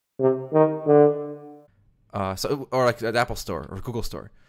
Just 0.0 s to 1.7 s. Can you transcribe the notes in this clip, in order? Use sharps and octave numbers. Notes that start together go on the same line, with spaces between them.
C3
D#3
D3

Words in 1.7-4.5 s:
uh so or like the Apple Store or Google Store.